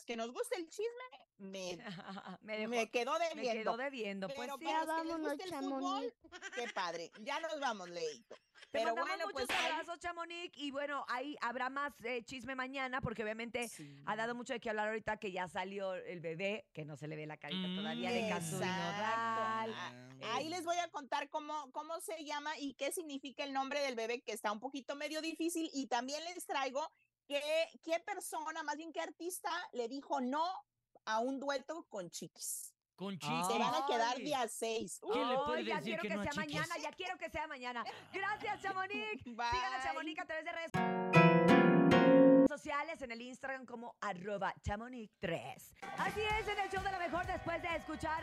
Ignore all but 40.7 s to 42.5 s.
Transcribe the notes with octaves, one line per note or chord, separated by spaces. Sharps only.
F#3 A#3
E3 F3 E4 B4 E6 D#7
G3 A#3 B3 C#4 F4
A#3 C4 C#4 F#4 A#4 C5